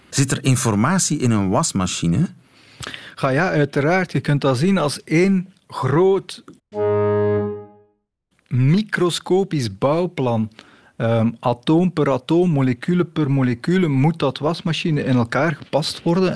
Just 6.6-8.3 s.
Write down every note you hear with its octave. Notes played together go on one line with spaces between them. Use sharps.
G#2 G#3 D#4 G#4